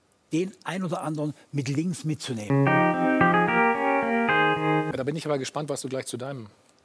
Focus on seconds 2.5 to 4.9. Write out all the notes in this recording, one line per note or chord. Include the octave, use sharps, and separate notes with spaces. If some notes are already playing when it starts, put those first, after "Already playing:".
Already playing: C#3
F3 D#4 G4
C4
F3 G4
G#4
A#3 G4 A#4
C#4
A#3
D#3 G#4 C5
D#3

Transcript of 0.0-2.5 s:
den ein oder anderen mit links mitzunehmen.